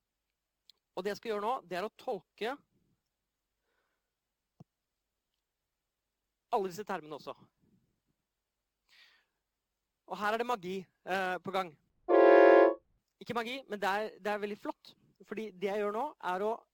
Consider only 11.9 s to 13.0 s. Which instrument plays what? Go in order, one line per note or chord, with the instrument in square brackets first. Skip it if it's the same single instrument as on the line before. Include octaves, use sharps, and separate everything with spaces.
[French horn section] E4 F4 G4 A4 C5 C#5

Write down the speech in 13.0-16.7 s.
Ikke magi, men det er, det er, veldig flott. Fordi det jeg gjør nå, er å